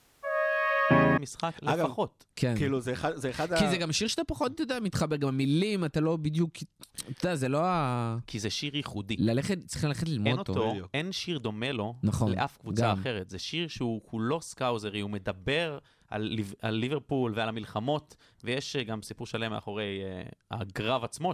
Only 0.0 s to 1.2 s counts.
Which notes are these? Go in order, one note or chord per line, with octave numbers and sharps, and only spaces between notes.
C#5 D#5
E2 C#3 G3